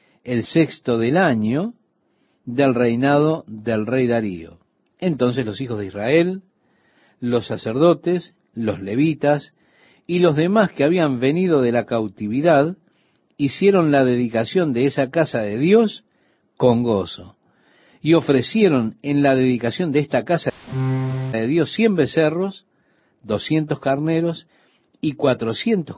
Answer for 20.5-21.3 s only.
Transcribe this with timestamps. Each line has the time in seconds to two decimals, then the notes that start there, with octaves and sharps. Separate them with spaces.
20.69 C3